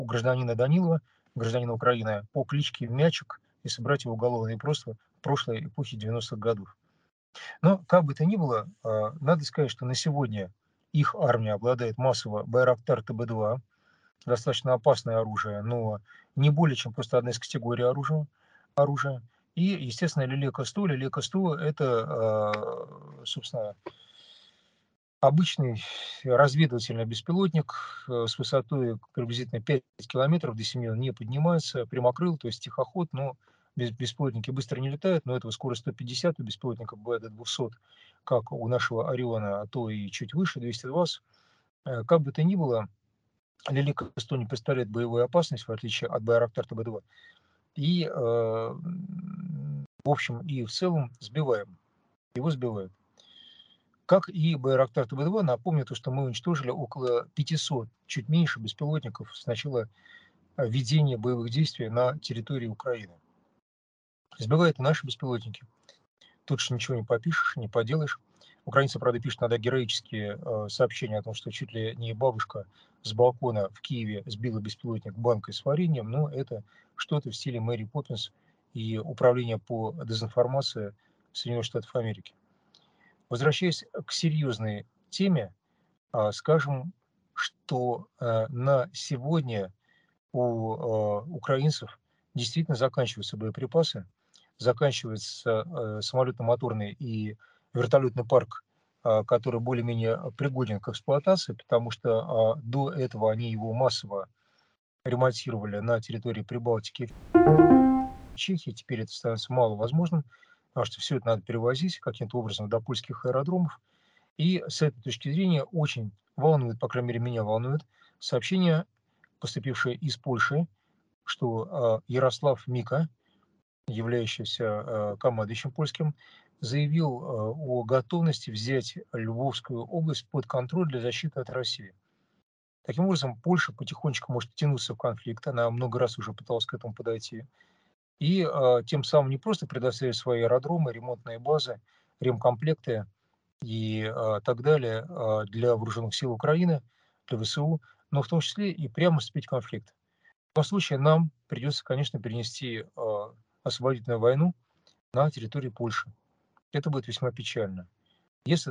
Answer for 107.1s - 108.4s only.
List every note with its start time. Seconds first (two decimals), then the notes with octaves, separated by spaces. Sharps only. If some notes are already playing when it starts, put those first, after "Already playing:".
107.34 F4
107.46 D#3
107.58 F4
107.70 C4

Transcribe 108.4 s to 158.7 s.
Чехии. Теперь это становится маловозможным, потому что все это надо перевозить каким-то образом до польских аэродромов. И с этой точки зрения очень волнует, по крайней мере, меня волнует сообщение, поступившее из Польши, что а, Ярослав Мика, являющийся командующим польским, заявил э, о готовности взять Львовскую область под контроль для защиты от России. Таким образом, Польша потихонечку может тянуться в конфликт, она много раз уже пыталась к этому подойти, и тем самым не просто предоставить свои аэродромы, ремонтные базы, ремкомплекты и э, так далее э, для вооруженных сил Украины, для ВСУ, но в том числе и прямо вступить в конфликт. В том случае нам придется, конечно, перенести э, освободительную войну на территории Польши это будет весьма печально. Если